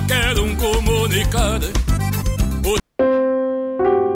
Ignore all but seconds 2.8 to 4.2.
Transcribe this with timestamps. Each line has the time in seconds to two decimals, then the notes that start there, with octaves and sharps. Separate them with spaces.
2.99 C4
3.79 F#4
3.85 G4